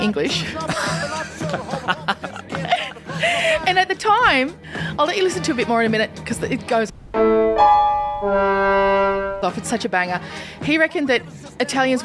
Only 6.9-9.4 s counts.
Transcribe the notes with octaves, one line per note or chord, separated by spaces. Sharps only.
A3 E4
D5 G#5 B5
G3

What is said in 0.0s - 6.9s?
English. and at the time, I'll let you listen to a bit more in a minute because it goes